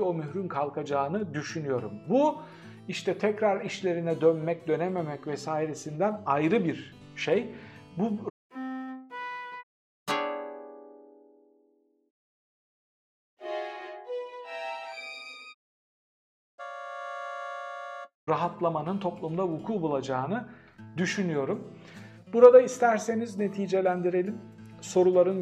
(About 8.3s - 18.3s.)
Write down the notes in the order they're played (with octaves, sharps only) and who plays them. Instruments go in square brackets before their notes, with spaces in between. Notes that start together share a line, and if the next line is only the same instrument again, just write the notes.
[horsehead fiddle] C4
B4
[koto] B3 D4 E4 G4 G#4 C#5
[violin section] F4 F#4 G#4 D#5
B4
E5 G5 G#5 A#5 E6
D#6 D7
[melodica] C#5 D5 F5